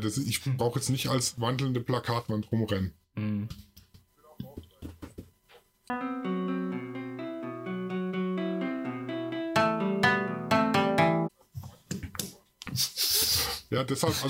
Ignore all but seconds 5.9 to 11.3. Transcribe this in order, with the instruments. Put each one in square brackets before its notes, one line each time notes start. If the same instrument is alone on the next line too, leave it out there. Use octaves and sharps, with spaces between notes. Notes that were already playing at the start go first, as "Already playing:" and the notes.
Already playing: [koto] B3
[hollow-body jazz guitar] C4
F#3
C4
B2
C4
E4
B2
F#3
F#3
F#3
E4
C4
B2
E4
E4
[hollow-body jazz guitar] E2 [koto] A3
[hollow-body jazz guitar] G3
[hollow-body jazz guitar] B2 [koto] B3
[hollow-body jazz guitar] E2
[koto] A3 [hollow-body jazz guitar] C4
[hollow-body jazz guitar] E2 [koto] G3
[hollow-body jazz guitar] E2 [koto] E3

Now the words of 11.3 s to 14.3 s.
Ja, deshalb also.